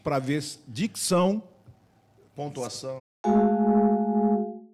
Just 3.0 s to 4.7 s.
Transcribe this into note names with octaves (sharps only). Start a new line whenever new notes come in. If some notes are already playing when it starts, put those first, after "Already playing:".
G#3 A3 F#4 G#4 F5 G#5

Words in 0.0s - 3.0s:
para ver dicção, Pontuação.